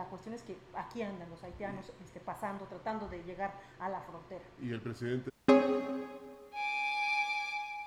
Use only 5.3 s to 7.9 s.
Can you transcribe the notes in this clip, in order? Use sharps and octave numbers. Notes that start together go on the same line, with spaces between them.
C4 G#4 C#5
G#5 D6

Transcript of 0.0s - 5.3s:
cuestión es que aquí andan los haitianos este, pasando, tratando de llegar a la frontera. Y el presidente